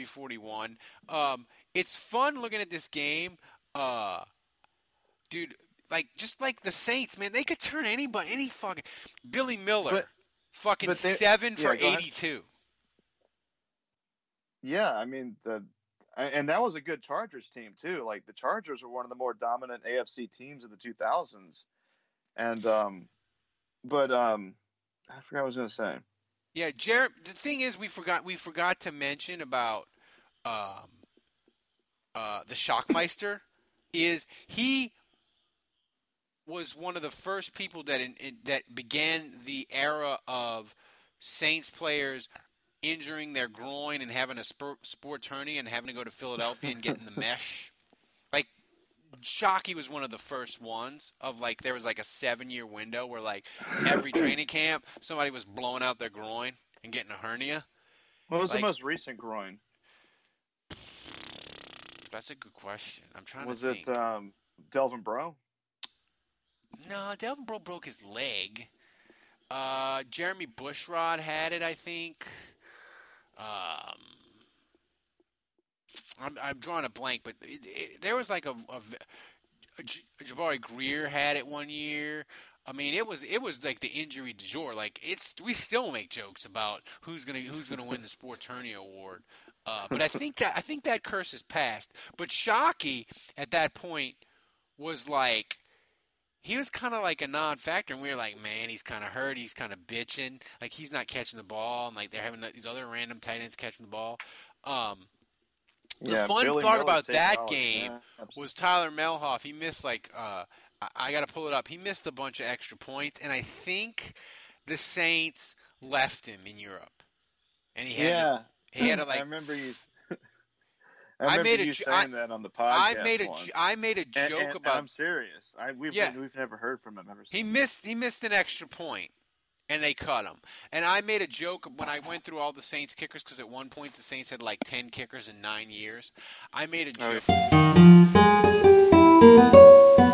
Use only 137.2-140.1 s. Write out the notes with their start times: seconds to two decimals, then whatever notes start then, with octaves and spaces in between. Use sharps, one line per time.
137.29 F5
137.52 D#3
137.76 F3
138.15 G#3
138.44 G#4
138.64 G4
138.92 E4
139.21 A#3
139.37 B3
139.53 C#5
139.98 B3